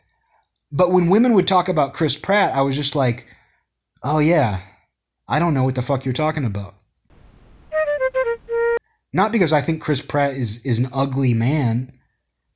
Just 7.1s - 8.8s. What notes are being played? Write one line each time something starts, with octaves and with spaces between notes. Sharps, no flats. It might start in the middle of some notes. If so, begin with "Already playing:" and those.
D#5
D5
C5
C5
A#4
A#4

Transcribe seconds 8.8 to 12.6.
Not because I think Chris Pratt is, is an ugly man,